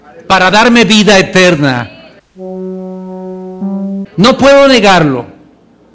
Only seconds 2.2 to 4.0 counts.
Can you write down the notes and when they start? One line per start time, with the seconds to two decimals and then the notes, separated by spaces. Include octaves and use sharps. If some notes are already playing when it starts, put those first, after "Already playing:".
2.38 F#3
3.61 G3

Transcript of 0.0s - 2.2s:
para darme vida eterna.